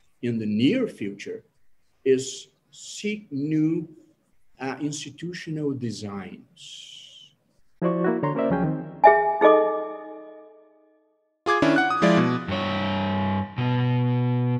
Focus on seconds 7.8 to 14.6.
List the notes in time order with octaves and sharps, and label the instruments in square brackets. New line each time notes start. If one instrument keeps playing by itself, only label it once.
[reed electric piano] F3 E4 F#4 C5 D5 C#6
A#3 E4 F#4
D3 C#5 A#5 C6
A#3 C#4 A#4 C5 D5 E5
C#2 F3 F#3 C#4 G#4 G5
D#3 C4
[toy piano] G#4 E5 G#5
D#4 G#4 A4 D#5 D6
[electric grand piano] F4 G#4 D6 G#6
D#3 C#4 D4 E4
F#5 F#6
D#6
F3 G#3 E4 F4 D5
B2
[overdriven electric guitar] G2 C#5
B2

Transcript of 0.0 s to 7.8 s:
in the near future is seek new uh, institutional designs.